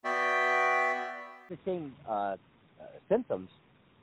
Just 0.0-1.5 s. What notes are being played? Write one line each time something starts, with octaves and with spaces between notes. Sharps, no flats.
B3 F#4 D5 E5 G5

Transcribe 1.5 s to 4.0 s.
the same uh, uh, symptoms,